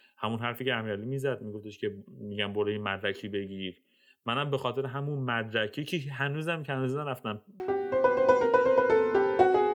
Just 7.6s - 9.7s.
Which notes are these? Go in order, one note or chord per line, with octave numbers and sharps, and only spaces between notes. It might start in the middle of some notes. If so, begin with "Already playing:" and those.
Already playing: F#4
G4
C5
B4
C5
B4
A#4
B4
C5
B4
A4
G4
F#4
G#4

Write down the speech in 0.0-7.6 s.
همون حرفی که امیرعلی می‌زد میگفتش که میگم برو مدرکی بگیر. منم به خاطر همون مدرکی که هنوزم که هنوز نرفتم